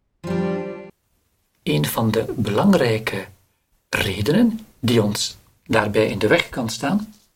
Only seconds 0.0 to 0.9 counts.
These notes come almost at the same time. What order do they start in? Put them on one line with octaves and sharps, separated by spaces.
F3 G3 D4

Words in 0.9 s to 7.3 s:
Een van de belangrijke redenen die ons daarbij in de weg kan staan,